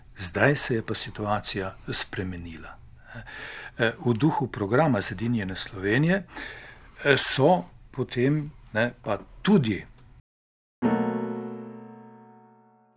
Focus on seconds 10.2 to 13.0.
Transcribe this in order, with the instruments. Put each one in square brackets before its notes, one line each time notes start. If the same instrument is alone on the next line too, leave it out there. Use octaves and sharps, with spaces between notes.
[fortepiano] B2 F#3 A3 A#3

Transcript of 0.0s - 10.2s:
Zdaj se je pa situacija spremenila. V duhu programa Zedinjene Slovenije so potem ne, pa tudi